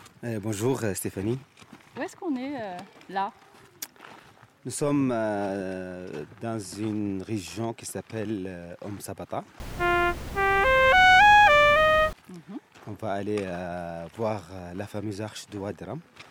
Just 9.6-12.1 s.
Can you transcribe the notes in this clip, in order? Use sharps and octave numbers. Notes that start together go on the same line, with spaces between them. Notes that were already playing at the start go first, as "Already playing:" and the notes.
F4
G4
C5
F#5
G#5
D5
D#5